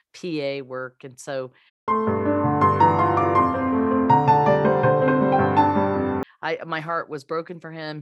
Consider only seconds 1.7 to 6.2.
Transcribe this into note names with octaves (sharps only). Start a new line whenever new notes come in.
A3 C6
G2
D4
D3
G2 C6
E3 A#5
F4 C6
F4 D6
F2 C6
C4
A3
C4
D3 A#5
D3 A5
G3 D5
G3 C5
D3 C5
C4
C5
G3
G5
G2
D4 A5
G3
F2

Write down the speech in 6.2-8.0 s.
I, my heart was broken for him.